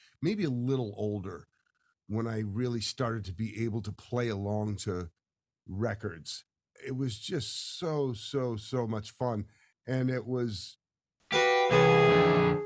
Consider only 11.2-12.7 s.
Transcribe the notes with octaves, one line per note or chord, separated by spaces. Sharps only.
F#4 G4 B4 F5
C2 E3 C#4 G#4
F2 D3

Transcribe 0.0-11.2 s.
maybe a little older when I really started to be able to play along to records it was just so so so much fun and it was